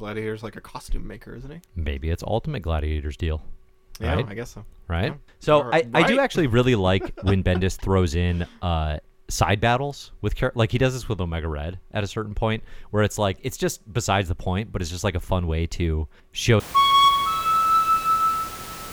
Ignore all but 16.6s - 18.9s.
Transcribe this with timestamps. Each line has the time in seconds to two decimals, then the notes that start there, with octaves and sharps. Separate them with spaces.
16.75 C#6
17.26 E6